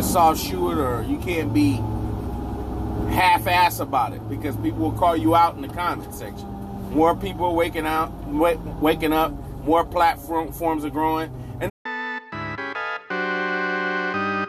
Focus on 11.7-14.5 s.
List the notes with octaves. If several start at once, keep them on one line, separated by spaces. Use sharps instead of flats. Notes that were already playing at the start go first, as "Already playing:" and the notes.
B3 A4 A5
D2 G#2 E4 B5
C#4 G4 G#4 B5
A4 B4 D#5 F5 G#5
F#3 D4 F#4 G4 C5
G2 G3 D4 D#4 G4 D#6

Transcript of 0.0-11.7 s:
soft shoot or you can't be half-ass about it because people will call you out in the comment section. More people are waking out, waking up. More platform forms are growing, and